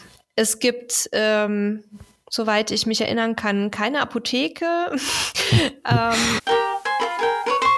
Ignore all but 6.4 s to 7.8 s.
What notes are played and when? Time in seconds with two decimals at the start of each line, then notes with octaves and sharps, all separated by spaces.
6.47 G4 A#4 G5
6.85 C5 G#5
7.00 F4 A#4 B5
7.19 G#4 A#4 G5
7.46 A#4 B4 C#5
7.62 C5 C#6